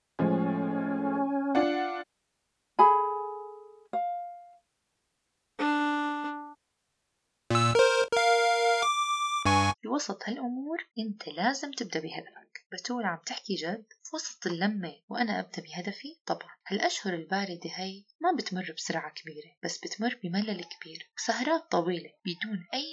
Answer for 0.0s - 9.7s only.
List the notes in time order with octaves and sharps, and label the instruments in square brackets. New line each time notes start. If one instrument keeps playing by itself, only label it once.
[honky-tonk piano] A2 F3 G#3 [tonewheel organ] C#4
[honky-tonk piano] D4 F4 F#5
[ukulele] G#4 A4 G#5 B5
F5
[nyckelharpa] D4
[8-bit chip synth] A#2 E6
A#4 C5
A#4 F5
D6
G2 G#5 C#6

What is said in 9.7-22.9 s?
في وسط هالأمور أنت لازم تبدأ بهدفك. بتول عم تحكي جد في وسط اللمة وأنا أبدأ بهدفي؟ طبعا. هالأشهر الباردة هي ما بتمر بسرعة كبيرة بس بتمر بملل كبير وسهرات طويلة بدون أي